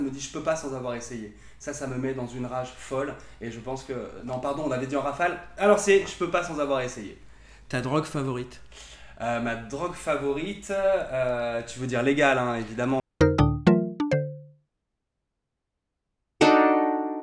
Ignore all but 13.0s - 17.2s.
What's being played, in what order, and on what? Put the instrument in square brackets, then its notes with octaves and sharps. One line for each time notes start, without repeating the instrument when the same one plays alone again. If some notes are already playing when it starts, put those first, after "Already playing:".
[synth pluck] F2 D3 D#4 A#4 C5 F6
C#2 A2 D3 D4 G5 D#6
E3 F#3 A3 F4 A#4 E5
D4
D3 C5
[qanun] D4 D#4 F#4 A4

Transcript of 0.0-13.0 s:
me dit je peux pas sans avoir essayé. Ça, ça me met dans une rage folle et je pense que non, pardon, on avait dit en rafale. Alors c'est je peux pas sans avoir essayé. Ta drogue favorite? Euh, ma drogue favorite, euh, tu veux dire légale, hein, évidemment.